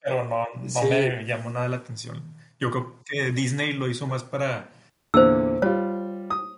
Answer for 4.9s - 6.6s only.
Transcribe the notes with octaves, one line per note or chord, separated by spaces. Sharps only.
E2 A#2 D3 C5 E6
G3 F4 C#5
D#6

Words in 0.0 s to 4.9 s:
pero no, no Sí. me llamó nada la atención. Yo creo que Disney lo hizo más para,